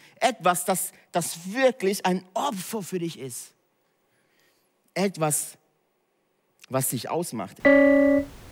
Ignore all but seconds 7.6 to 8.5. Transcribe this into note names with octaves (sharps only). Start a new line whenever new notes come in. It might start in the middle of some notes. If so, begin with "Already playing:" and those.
C#4 C#5 D5 B6